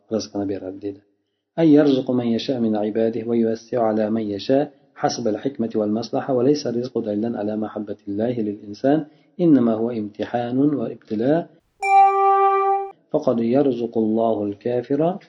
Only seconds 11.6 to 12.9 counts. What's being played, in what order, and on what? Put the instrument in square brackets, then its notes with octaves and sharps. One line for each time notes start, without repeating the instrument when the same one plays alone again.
[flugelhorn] G4 [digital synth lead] G5